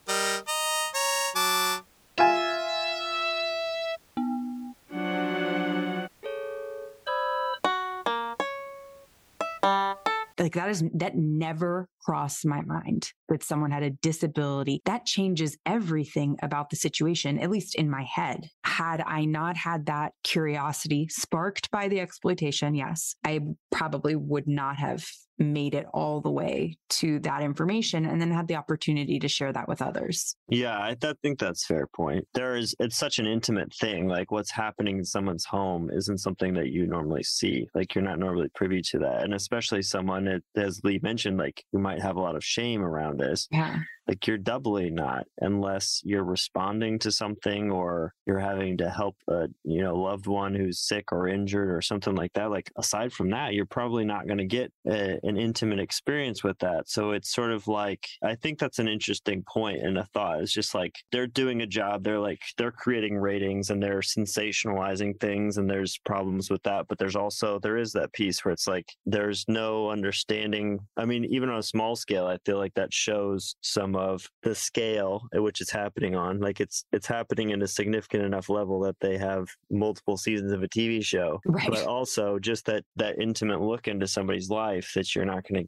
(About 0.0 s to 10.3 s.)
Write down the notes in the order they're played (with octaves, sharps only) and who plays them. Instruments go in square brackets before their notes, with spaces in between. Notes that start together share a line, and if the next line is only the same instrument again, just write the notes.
[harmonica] G3 A#4 D#5
D#5 A#5
C#5 A#5
F#3 A5 D6
[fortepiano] F4 G#5 [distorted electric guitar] E5
[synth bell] B3
[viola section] F3 F#3 D4 F#5
[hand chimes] G#4 A4 C#5
[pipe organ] C5 B5 E6 [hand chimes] D5 D#6 G#6
[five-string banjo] F#4
A#3
C#5
E5
G3
A4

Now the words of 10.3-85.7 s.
Like that is, that never crossed my mind that someone had a disability. That changes everything about the situation, at least in my head. Had I not had that curiosity sparked by the exploitation, yes, I probably would not have made it all the way to that information and then had the opportunity to share that with others. Yeah, I th- think that's fair point. There is it's such an intimate thing. Like what's happening in someone's home isn't something that you normally see. Like you're not normally privy to that. And especially someone as Lee mentioned like who might have a lot of shame around this. Yeah like you're doubly not unless you're responding to something or you're having to help a you know loved one who's sick or injured or something like that. Like aside from that you're probably not going to get a, an intimate experience with that. So it's sort of like i think that's an interesting point and a thought. It's just like they're doing a job they're like they're creating ratings and they're sensationalizing things and there's problems with that. But there's also there is that piece where it's like there's no understanding. I mean even on a small scale i feel like that shows some of the scale at which it's happening on. Like it's it's happening in a significant enough level that they have multiple seasons of a TV show, right. but also just that that intimate look into somebody's life that you're not going to